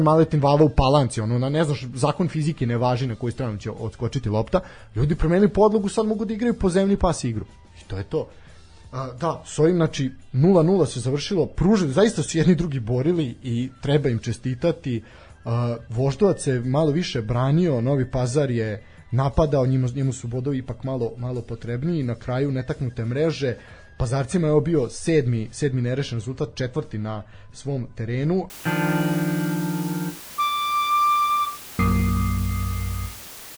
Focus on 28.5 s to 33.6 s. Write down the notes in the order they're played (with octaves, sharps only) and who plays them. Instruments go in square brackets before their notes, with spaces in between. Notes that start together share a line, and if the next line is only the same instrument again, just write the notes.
[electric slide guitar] D#3 F3 D4
[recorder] D6
[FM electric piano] A#1 F#2 A#3 D6 D#6 C7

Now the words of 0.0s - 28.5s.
Maletin Vava u Palanci, ono, na, ne znaš, zakon fizike ne važi na koju stranu će odskočiti lopta, ljudi promenili podlogu, sad mogu da igraju po zemlji pas igru. I to je to. A, da, s ovim, znači, 0-0 se završilo, pružili, zaista su jedni drugi borili i treba im čestitati. A, Voždovac se malo više branio, Novi Pazar je napadao, njemu, njemu su bodovi ipak malo, malo potrebniji, na kraju netaknute mreže, Pazarcima je obio sedmi, sedmi nerešen rezultat, četvrti na svom terenu,